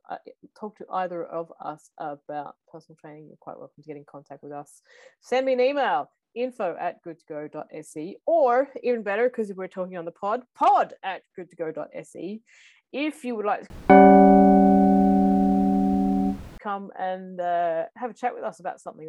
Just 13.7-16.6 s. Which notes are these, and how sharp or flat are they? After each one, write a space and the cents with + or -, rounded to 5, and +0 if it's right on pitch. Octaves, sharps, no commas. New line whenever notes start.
G3 +0 C#4 +0 F#5 +15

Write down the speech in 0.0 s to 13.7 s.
uh, talk to either of us about personal training. You're quite welcome to get in contact with us. Send me an email info at goodtogo.se or even better because we're talking on the pod pod at goodtogo.se if you would like to